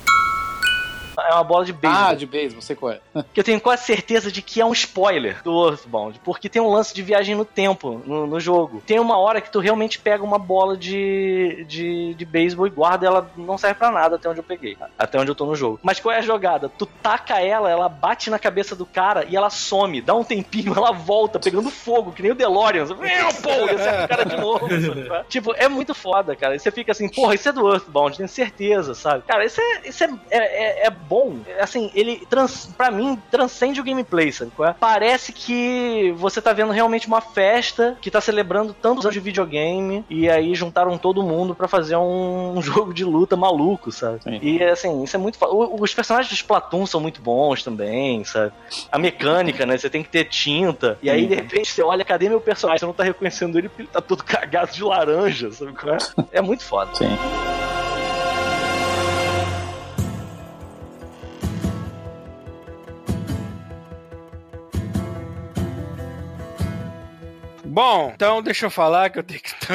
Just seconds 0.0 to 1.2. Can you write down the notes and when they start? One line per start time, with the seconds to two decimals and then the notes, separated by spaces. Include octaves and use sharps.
0.07 C#6 E6 F6 C#7
0.63 F#6 D#7 F#7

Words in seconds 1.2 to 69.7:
Não, é uma bola de beisebol. Ah, de base, você qual é? que eu tenho quase certeza de que é um spoiler do Earthbound, porque tem um lance de viagem no tempo no, no jogo. Tem uma hora que tu realmente pega uma bola de, de, de beisebol e guarda, ela não serve pra nada até onde eu peguei, até onde eu tô no jogo. Mas qual é a jogada? Tu taca ela, ela bate na cabeça do cara e ela some, dá um tempinho, ela volta pegando fogo, que nem o DeLorean. Meu, pô, e acerta o cara de novo. sabe? tipo, é muito foda, cara. E você fica assim, porra, isso é do Earthbound, tenho certeza, sabe? Cara, isso é, isso é, é, é- é bom. Assim, ele, trans, pra mim, transcende o gameplay, sabe? é? Parece que você tá vendo realmente uma festa que tá celebrando tantos anos de videogame e aí juntaram todo mundo pra fazer um, jogo de luta maluco, sabe? Sim. E assim, isso é muito. fo- o- Os personagens dos Splatoon são muito bons também, sabe? A mecânica, né? Você tem que ter tinta. E aí, de repente, você olha, cadê meu personagem? Você não tá reconhecendo ele porque ele tá todo cagado de laranja, sabe? é? É muito foda. Sim. Bom, então deixa eu falar que eu tenho que,